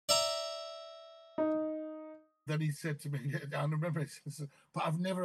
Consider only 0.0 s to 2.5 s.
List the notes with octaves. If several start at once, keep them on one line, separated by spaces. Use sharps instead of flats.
D5 E5 A#5
D#4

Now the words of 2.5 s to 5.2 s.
then he said to me, I remember he says, but I've never